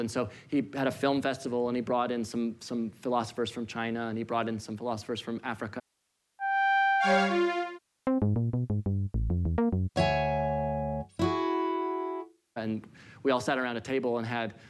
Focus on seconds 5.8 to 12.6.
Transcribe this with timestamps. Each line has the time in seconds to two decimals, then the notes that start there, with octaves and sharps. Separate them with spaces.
6.42 G5
7.00 G3 C#5 F5
7.28 F4
8.07 C4
8.22 G#2
8.36 A#2
8.53 B2
8.70 G#2
8.86 G2
9.14 A1
9.30 F2
9.45 E2
9.58 A#3
9.73 F#2
9.96 D2 C#5 E5 G#5
11.19 E4 F#4 G#4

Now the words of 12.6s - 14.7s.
And we all sat around a table and had